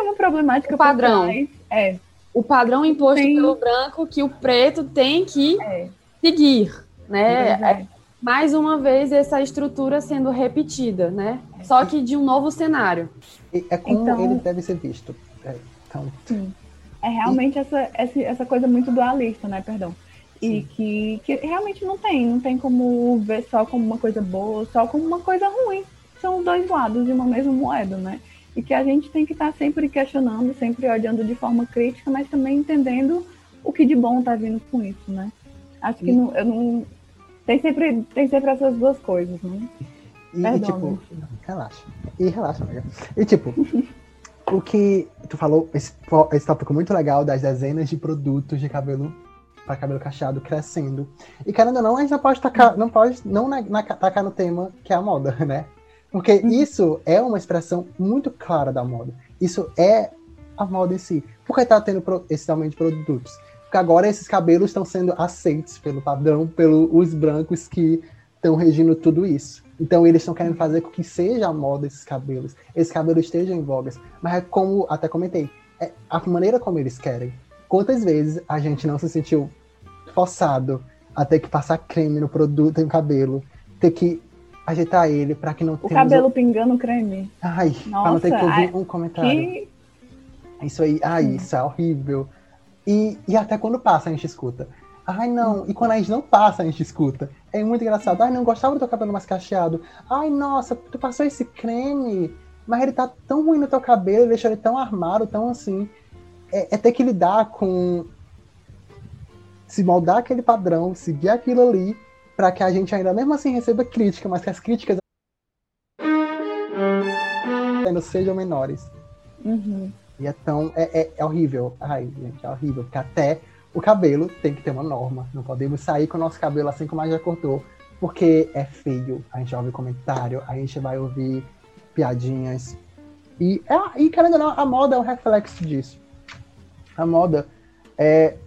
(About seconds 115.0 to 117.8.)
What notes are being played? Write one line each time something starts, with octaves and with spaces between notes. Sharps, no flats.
D#4
G#4
G3
A5
B3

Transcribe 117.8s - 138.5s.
ainda sejam menores. Uhum. E é tão. É, é, é horrível. Ai, gente, é horrível. Porque até o cabelo tem que ter uma norma. Não podemos sair com o nosso cabelo assim como a já cortou porque é feio. A gente vai ouvir comentário, a gente vai ouvir piadinhas. E, é, e querendo ou não, a moda é um reflexo disso. A moda é